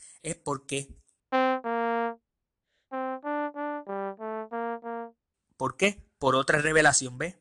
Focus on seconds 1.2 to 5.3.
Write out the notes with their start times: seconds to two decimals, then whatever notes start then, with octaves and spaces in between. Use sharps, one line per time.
1.33 C4
1.65 A#3
2.92 C4
3.24 D4
3.56 D4
3.87 G3
4.20 A3
4.52 A#3
4.84 A#3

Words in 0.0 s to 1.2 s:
es porque,